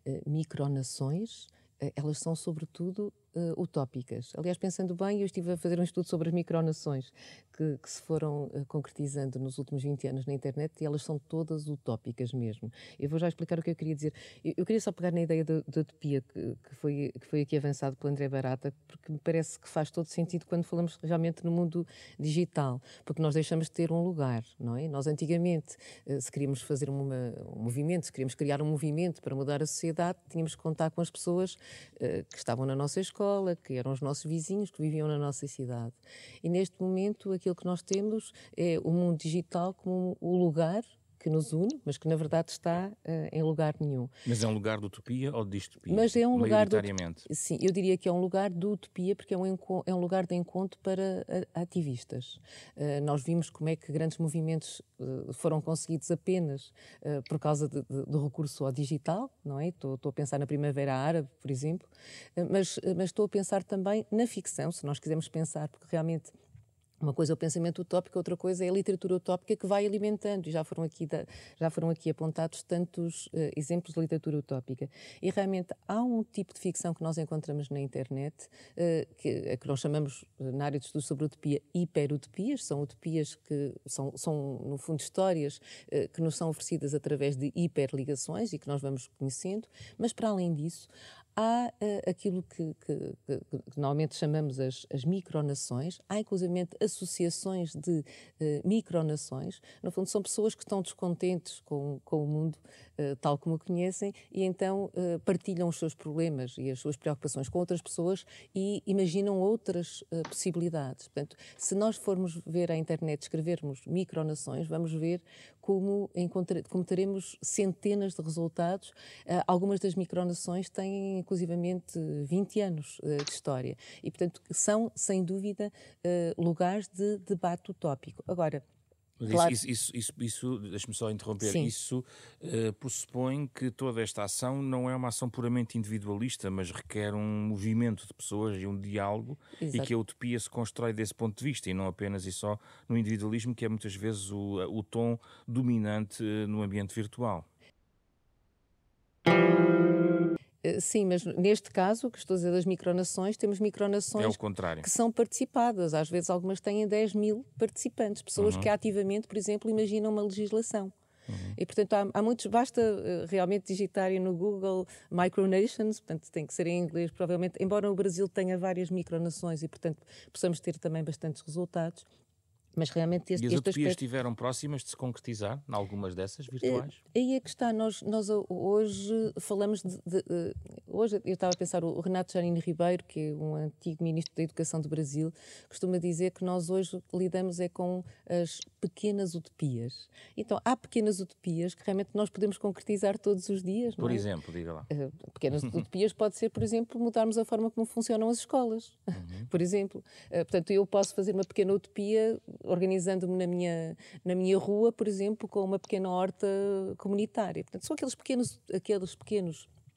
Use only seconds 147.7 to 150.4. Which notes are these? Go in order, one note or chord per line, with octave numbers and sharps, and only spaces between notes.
E3 F3 G3